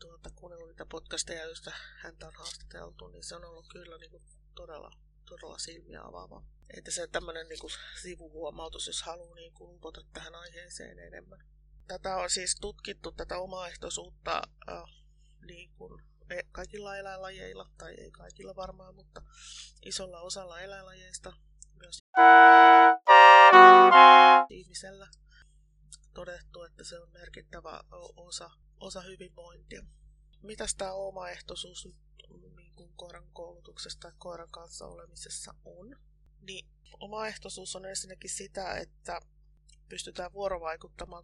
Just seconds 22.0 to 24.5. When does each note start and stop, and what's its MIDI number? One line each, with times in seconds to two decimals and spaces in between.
22.17 22.90 64
22.17 22.90 70
22.17 22.90 78
23.09 23.50 67
23.09 23.50 72
23.09 23.50 74
23.09 23.50 77
23.09 23.50 82
23.52 23.88 55
23.52 23.88 59
23.52 23.88 66
23.92 24.39 60
23.92 24.39 66
23.92 24.39 77
23.92 24.39 80
23.92 24.39 84